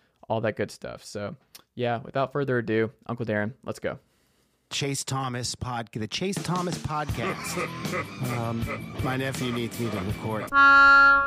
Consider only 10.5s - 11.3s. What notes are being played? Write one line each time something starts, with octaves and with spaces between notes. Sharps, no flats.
C#4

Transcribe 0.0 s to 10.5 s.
all that good stuff. So yeah, without further ado, Uncle Darren, let's go. Chase Thomas pod, the Chase Thomas podcast. um, my nephew needs me to record.